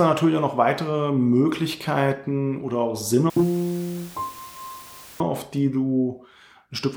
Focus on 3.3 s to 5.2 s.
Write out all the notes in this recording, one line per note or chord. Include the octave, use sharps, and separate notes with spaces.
F3
C6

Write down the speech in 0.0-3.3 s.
natürlich auch noch weitere Möglichkeiten oder auch Sinne,